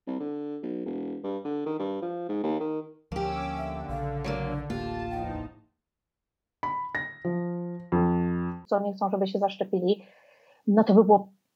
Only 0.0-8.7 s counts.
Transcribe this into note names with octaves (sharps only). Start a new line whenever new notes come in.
C2
D3
B1
E1
G2
D3
D#3
G2
F3
G#2
D#2
D#3
D2 F3 A#3 C#4 G4 D6 E6
D3 E5
A#1 C#3 F5
F#3 G#3 A#3 D4
D1 A1 A#3 F4 G4 A5
E2 F3 D#4 G5
B5
A#6
F3
F2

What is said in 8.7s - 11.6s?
co nie chcą, żeby się zaszczepili. No to by było